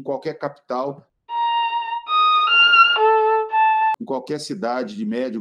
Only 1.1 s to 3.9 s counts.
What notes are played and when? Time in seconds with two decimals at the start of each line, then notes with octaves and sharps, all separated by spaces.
1.33 A#5
2.09 D#6
2.50 F6
2.99 A4
3.51 A5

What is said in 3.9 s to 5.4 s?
em qualquer cidade de médio,